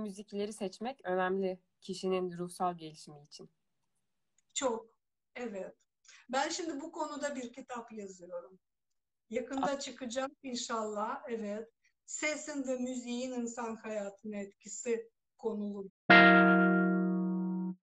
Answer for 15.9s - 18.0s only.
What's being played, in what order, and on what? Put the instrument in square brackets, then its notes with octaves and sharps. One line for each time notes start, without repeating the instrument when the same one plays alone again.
[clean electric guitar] F#3 E4 F#4 A#4 D#5 F5